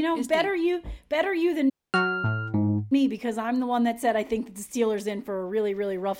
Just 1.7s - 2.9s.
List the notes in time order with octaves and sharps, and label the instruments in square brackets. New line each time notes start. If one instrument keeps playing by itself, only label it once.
[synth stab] F#3 [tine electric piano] F6
[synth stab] A2
[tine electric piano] G#2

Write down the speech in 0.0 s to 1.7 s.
know, It's better you better you than